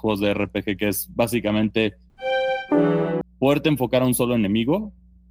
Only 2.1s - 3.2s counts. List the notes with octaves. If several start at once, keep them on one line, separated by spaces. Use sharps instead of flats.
C5 G5
E3 F#3 D4 G#4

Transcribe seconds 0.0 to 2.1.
juegos de RPG, que es básicamente